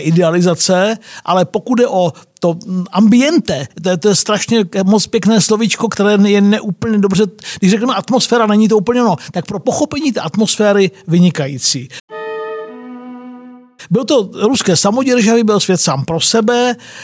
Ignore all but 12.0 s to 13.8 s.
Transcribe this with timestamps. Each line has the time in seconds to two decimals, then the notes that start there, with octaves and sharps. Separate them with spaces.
12.11 A4 D#5
12.68 B3